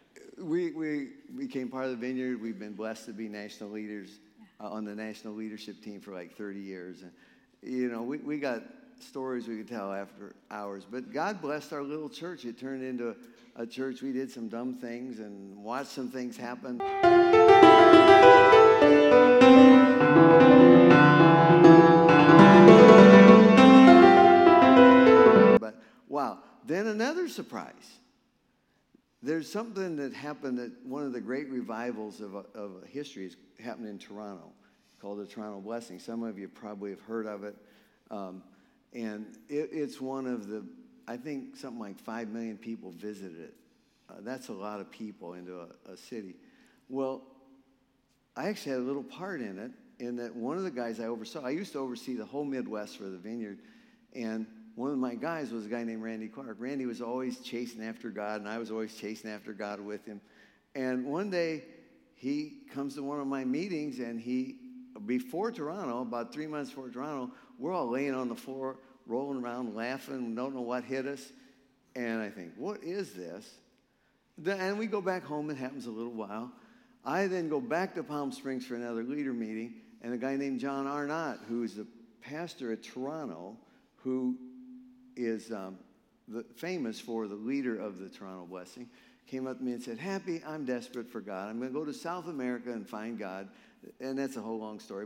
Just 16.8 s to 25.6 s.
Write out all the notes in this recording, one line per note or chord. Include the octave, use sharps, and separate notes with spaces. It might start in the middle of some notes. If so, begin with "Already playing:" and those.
Already playing: G4
F4
A4
G4
E4
F4
E4
G4
B4
B4
A4
D4
B3
C4
D4
B3
D3
E3
B3
C4
D4
F3
F3
D3
E3
F3
E3
E3
D3
D3
E3
G3
F3
A3
B3
A3
G3
G3
A3
C4
F4
G4
F4
E4
C4
B4
B4
A4
B3
A3
G3